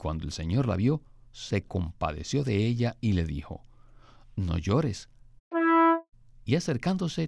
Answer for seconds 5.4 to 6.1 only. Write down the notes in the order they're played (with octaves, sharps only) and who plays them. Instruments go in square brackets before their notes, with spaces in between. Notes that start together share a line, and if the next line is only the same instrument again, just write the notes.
[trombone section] E4